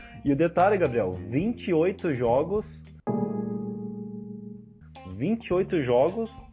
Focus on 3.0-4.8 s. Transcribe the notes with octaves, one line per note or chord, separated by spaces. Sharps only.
C2 A#2 D#3 G3 A3 G#4